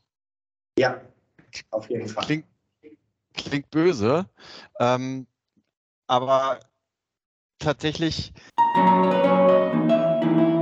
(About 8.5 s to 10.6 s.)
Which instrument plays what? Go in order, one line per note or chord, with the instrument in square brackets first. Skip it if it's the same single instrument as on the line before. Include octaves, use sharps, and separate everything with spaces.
[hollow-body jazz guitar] A#5
A#2 F#3 C#4 A#5
A#5
C#5
B4
A#2 F#3 C#4 C#5
D#5
E3 A#3 D#4
E5
E3 A#3 D#4 E4
E4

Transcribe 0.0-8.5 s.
Ja, auf jeden Fall. Klingt, klingt böse, ähm, aber tatsächlich